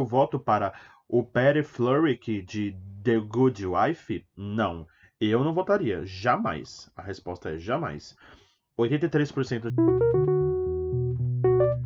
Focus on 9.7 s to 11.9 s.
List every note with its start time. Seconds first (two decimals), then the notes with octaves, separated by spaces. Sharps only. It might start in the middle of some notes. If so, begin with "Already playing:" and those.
Already playing: B2
9.78 E4
9.88 D2 F#4
10.01 A#4
10.14 D3 F#4
10.28 F#4
10.41 E2
10.66 E2
10.93 B2
11.19 B2
11.45 D2 F#4
11.60 D5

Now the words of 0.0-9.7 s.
voto para o Perry Flurrick de The Good Wife? Não. Eu não votaria. Jamais. A resposta é jamais. 83%